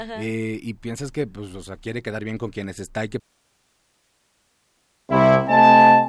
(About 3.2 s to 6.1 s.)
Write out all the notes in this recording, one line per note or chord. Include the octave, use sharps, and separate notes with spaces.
C2 C3 E4
C3 A3 C4 D#5 G#5 A5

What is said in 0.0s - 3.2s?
Eh, y piensas que, pues, o sea, quiere quedar bien con quienes está y que